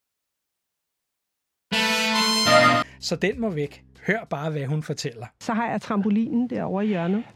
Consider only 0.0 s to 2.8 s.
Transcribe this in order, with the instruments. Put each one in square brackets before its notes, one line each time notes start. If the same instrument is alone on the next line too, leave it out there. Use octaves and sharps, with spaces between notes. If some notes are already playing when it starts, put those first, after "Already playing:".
[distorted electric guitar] A3 [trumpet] B4
[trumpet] C6
[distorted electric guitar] B2 D4 [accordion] D#5 F5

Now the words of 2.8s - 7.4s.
så den må væk. Hør bare, hvad hun fortæller. Så har jeg trampolinen derovre i hjørnet.